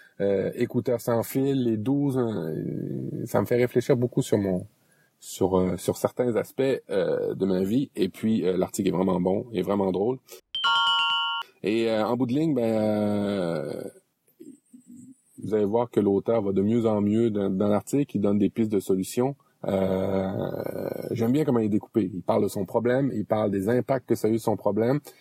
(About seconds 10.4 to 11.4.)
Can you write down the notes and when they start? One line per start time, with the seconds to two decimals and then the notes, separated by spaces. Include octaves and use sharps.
10.55 G7
10.64 A#5 C#6 F6 F#7
10.75 G7
10.87 F#7
10.99 F7
11.10 F#7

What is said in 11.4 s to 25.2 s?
et en bout de ligne ben vous allez voir que l'auteur va de mieux en mieux dans, dans l'article, il donne des pistes de solutions euh, j'aime bien comment il est découpé. Il parle de son problème, il parle des impacts que ça a eu son problème,